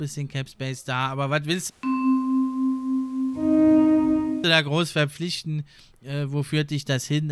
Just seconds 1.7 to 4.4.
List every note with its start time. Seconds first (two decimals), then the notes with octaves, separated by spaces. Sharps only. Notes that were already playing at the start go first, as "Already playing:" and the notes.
1.83 C4
3.38 D#4